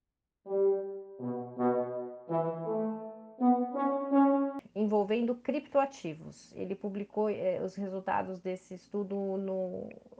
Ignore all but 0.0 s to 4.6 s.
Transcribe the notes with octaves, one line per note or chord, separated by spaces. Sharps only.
G3
B2
B2
E3
A3
B3
C#4
C#4